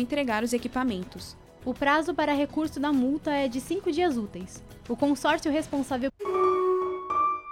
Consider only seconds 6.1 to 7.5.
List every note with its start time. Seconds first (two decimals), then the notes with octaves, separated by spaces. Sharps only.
6.20 G#4
6.25 F#4 C#6
6.34 D6
6.44 C#6
6.82 C#6
7.10 D6